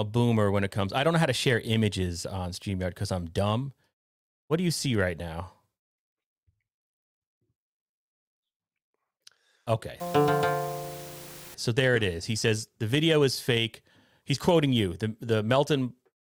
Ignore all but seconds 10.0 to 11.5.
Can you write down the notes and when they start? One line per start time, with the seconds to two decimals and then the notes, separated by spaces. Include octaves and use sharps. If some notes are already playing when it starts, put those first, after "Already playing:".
Already playing: F3
10.14 D3
10.28 F3
10.43 F3